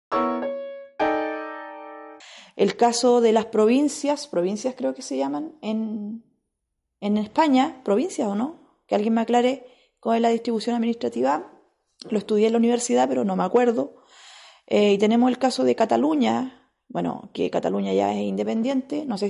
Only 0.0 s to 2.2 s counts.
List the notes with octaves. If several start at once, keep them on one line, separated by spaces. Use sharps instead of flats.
B3 E4 A#4 C#5 C#6 E6
C#5
D#4 A4 D5 D#5 G5 G#5